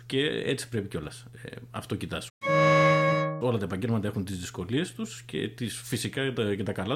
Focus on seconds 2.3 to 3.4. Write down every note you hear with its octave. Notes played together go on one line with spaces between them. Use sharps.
D#3 C#5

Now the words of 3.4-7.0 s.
Όλα τα επαγγέλματα έχουν τις δυσκολίες τους και τις, φυσικά και τα, και τα καλά